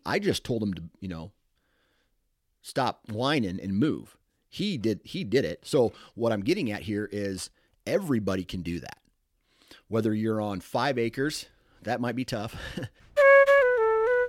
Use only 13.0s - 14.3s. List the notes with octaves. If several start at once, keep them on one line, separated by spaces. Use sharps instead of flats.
D5
C#5
C#5
B4
A4
B4